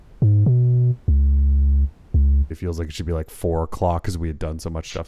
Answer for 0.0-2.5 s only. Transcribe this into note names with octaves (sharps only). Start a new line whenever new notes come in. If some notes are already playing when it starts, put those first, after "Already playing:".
G#2
B2
C#2
C#2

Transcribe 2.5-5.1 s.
It feels like it should be like four o'clock because we had done so much stuff."